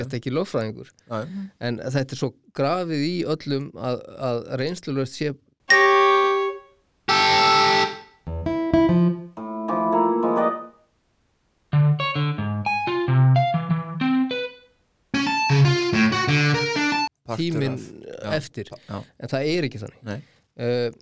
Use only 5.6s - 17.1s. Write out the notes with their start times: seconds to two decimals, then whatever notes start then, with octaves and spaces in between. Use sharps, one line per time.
5.70 G4 C#5 A#6
7.09 G4 A4
8.27 E2
8.46 E4
8.74 E4
8.89 F3
9.37 A2
9.68 E3 F3 D6
9.92 A#3 E4 A4
10.23 F3 G#3
10.36 G4 B4 D5 D#5
11.73 D3
12.00 C#5
12.15 D3
12.38 G#2
12.66 G#5
12.87 F4
13.08 C3
13.36 F5
13.54 E3
13.71 E3
14.01 C4
14.31 B4
15.14 C#4
15.27 A5
15.50 C#3
15.65 F4
15.93 A2
16.12 F#4
16.28 D3
16.54 A#4
16.76 D4
16.92 A5